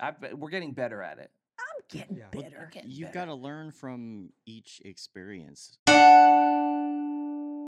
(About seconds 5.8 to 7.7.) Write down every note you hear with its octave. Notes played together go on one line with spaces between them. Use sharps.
D4 F#5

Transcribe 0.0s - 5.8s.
I've, we're getting better at it. I'm getting Yeah. Well, better. You've got to learn from each experience.